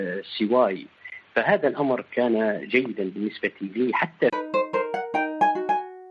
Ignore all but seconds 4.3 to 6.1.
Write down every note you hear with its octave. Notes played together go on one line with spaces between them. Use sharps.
D#4 B4
C5
A#4 C5
F#5
D#4 G5
G#5
F#4
G#5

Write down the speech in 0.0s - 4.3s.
سواي. فهذا الأمر كان جيدا بالنسبة لي. حتى